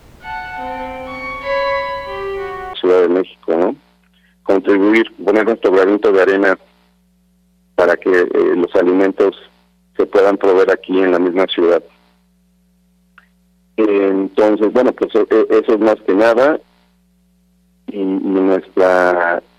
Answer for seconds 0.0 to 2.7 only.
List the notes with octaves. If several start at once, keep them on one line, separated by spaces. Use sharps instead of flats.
F#5 A5
C4
C#6
C#5 B5
G4
F#4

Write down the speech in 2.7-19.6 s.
Ciudad de México, ¿no? Contribuir, poner nuestro granito de arena para que eh, los alimentos se puedan proveer aquí en la misma ciudad. Entonces, bueno, pues e, e, eso es más que nada. Y, nuestra,